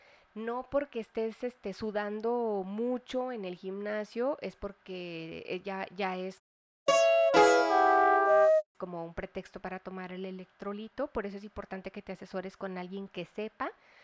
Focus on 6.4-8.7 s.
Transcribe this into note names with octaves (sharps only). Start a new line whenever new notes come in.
C#5 E5
E4 G#4 B4 F5
G4 F#5
D#5